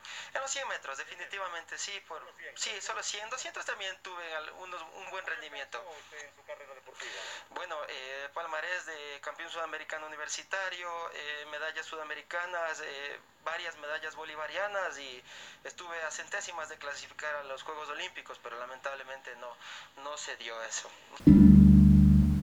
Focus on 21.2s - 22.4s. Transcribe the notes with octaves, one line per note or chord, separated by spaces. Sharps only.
D2 G3 A3 D4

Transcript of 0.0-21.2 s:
En los 100 metros, definitivamente sí. Por, sí, solo 100. 200 también tuve unos, un buen rendimiento. Bueno, eh, palmarés de campeón sudamericano universitario, eh, medallas sudamericanas, eh, varias medallas bolivarianas y estuve a centésimas de clasificar a los Juegos Olímpicos, pero lamentablemente no, no se dio eso.